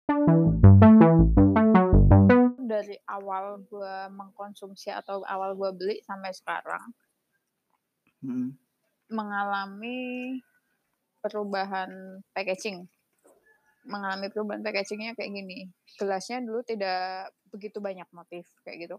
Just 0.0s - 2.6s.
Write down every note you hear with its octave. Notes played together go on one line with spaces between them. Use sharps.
D4
E3
A1
G2
A3
E3
A1
G2
A3
F#3
G1
G2
B3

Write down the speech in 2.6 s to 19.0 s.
dari awal gue mengkonsumsi atau awal gue beli sampai sekarang hmm. mengalami perubahan packaging mengalami perubahan packagingnya kayak gini. Gelasnya dulu tidak begitu banyak motif kayak gitu